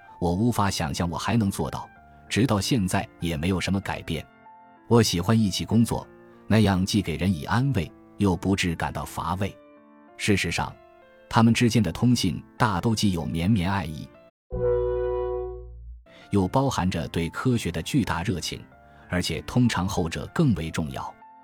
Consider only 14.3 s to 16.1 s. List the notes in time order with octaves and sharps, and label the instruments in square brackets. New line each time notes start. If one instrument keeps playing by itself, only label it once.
[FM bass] A#1 [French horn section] F#4 B4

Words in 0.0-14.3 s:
我无法想象我还能做到。直到现在也没有什么改变。我喜欢一起工作，那样既给人以安慰，又不致感到乏味。事实上，他们之间的通信大都既有绵绵爱意，